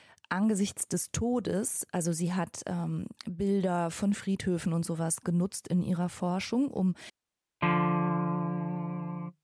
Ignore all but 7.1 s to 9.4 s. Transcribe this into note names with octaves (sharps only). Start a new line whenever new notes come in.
D3 F3